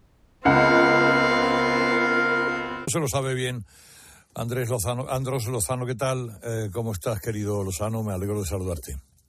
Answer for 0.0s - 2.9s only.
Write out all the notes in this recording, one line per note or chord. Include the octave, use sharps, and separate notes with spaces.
C#2 B3 C4 F4 A#4 F5 F#5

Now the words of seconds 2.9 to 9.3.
se lo sabe bien Andrés Lozano. Andrés Lozano, ¿qué tal? ¿Cómo estás, querido Lozano? Me alegro de saludarte.